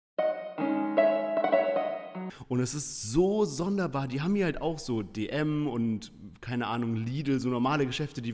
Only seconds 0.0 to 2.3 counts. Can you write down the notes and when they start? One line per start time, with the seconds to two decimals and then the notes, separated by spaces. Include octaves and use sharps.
0.18 D#5 F#5
0.58 D#3 G#3 C#4
0.97 C#5 E5
1.37 E5
1.44 F#5
1.52 C#5 E5
1.76 D#5 F#5
2.15 F#3